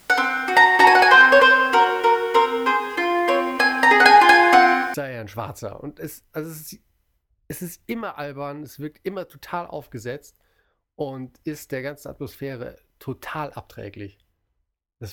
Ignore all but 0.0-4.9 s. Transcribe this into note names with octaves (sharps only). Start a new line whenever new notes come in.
F#5
C4
F#4
A#5
F#4 A#5
G#5
F#5
G#5
C4 C5
C#5
C4 C5
F#4 A#4
F#4 A#4
C4 A#4
G#4 C5
F4
C4 C#5
C4 G#5
A#5
G#4
F#5
G#5
F4
G#5
C4 F#5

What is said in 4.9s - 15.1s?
sei er ein Schwarzer. Und es, also es, ist, es ist immer albern, es wirkt immer total aufgesetzt und ist der ganzen Atmosphäre total abträglich. Das